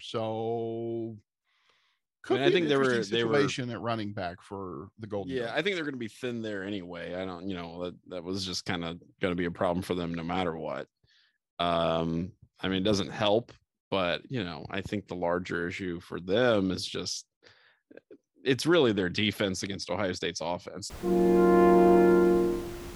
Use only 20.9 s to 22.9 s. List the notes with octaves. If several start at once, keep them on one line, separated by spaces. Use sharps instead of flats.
F#3 A#3 C#4 D#4 F4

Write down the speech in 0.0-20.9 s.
So could I, mean, I think there were situation they were, at running back for the Golden. Yeah, I think they're going to be thin there anyway. I don't, you know, that that was just kind of going to be a problem for them no matter what. Um, I mean, it doesn't help, but you know, I think the larger issue for them is just it's really their defense against Ohio State's offense.